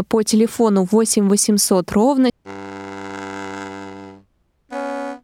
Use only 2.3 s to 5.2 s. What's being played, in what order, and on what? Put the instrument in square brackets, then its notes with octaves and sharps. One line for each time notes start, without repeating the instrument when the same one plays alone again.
[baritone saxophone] G2
[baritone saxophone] B3 [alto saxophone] C#4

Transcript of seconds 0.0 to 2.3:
по телефону 8 800 ровно,